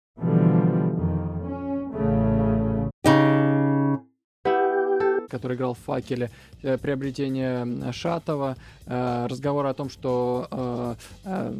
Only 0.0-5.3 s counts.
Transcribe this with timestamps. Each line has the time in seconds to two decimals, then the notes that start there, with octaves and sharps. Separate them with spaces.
0.21 B2 D3 E3 F3 G3
0.97 F2 D#3
1.44 C#4
1.93 A1 C#3 A3
3.04 C#3 D#4 G4
4.45 B3 E4 G4
5.00 A4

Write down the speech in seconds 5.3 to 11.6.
который играл в Факеле, э, приобретение Шатова, э, разговор о том, что э, э,